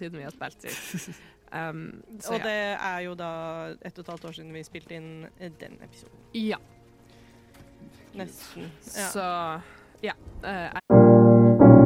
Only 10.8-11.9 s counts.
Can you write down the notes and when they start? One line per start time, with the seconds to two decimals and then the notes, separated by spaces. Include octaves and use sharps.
10.90 A#1 A#2 G3 A#3
11.59 B1 A#2 G3 C#4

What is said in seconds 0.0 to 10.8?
siden vi har spilt sist. Um, så Og ja. det er jo da ett og et halvt år siden vi spilte inn eh, den episoden. ja. Nesten. Ja. Så ja, uh,